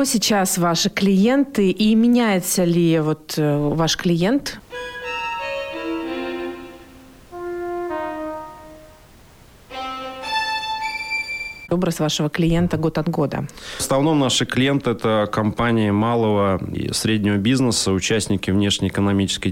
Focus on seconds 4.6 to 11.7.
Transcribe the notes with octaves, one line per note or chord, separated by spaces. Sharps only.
B4 G#6
A#5 E6
C#5 D#5
E4 A#4
C4 F4
F4
D#4
C4
A5
D7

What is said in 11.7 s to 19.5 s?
образ вашего клиента год от года? В основном наши клиенты– это компании малого и среднего бизнеса, участники внешнеэкономической